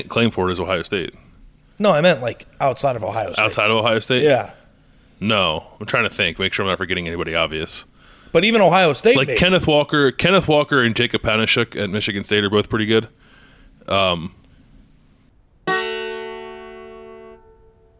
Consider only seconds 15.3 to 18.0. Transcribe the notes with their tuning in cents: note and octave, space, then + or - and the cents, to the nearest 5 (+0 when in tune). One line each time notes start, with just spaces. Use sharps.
A3 +25 F#4 +20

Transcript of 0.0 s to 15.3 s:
claim for it is Ohio State. No, I meant like outside of Ohio State. Outside of Ohio State? Yeah. No. I'm trying to think, make sure I'm not forgetting anybody obvious. But even Ohio State, Like maybe. Kenneth Walker, Kenneth Walker and Jacob Panasiuk at Michigan State are both pretty good. Um